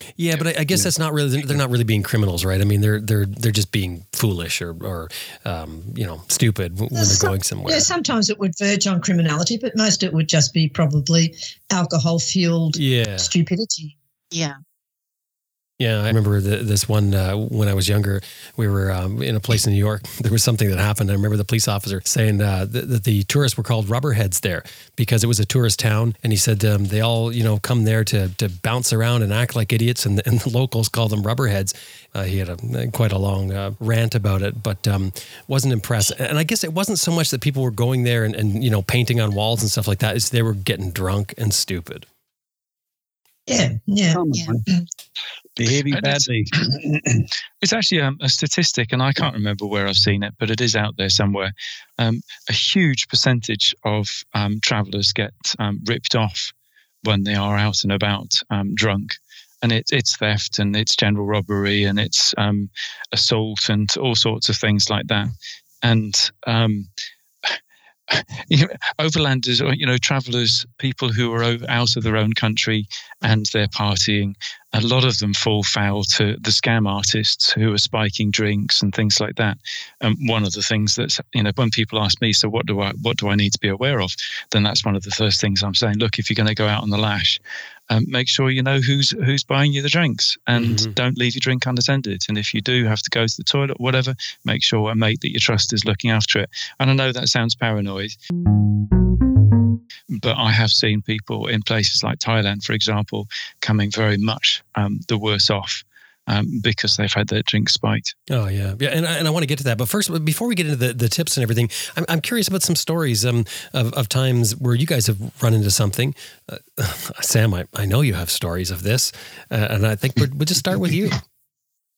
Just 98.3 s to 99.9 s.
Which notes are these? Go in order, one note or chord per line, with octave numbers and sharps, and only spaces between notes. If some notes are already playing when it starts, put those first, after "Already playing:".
Already playing: F3
G#2
A#1 F#3
C4
G#2
A#3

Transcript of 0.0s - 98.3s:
Yeah, but I, I guess that's not really. They're not really being criminals, right? I mean, they're they're they're just being foolish or or um, you know stupid when they're Some- going somewhere. Yeah, sometimes it would verge on criminality, but most it would just be probably alcohol fueled Yeah. stupidity. Yeah. Yeah, I remember the, this one uh, when I was younger. We were um, in a place in New York. There was something that happened. I remember the police officer saying uh, that, that the tourists were called rubberheads there because it was a tourist town, and he said um, they all you know come there to to bounce around and act like idiots, and, and the locals call them rubberheads. Uh, he had a quite a long uh, rant about it, but um, wasn't impressed. And I guess it wasn't so much that people were going there and, and you know painting on walls and stuff like that. It's they were getting drunk and stupid. Yeah, yeah. Yeah. One. behaving And it's- badly. It's actually um, a statistic, and I can't remember where I've seen it, but it is out there somewhere. Um, a huge percentage of um, travellers get um, ripped off when they are out and about um, drunk. And it, it's theft and it's general robbery and it's um, assault and all sorts of things like that. And um, overlanders, or you know, travellers, people who are out of their own country and they're partying, a lot of them fall foul to the scam artists who are spiking drinks and things like that. And one of the things that's you know when people ask me, so what do I what do I need to be aware of? Then that's one of the first things I'm saying. Look, if you're going to go out on the lash, um, make sure you know who's who's buying you the drinks, and Mhm. don't leave your drink unattended. And if you do have to go to the toilet, or whatever, make sure a mate that you trust is looking after it. And I know that sounds paranoid,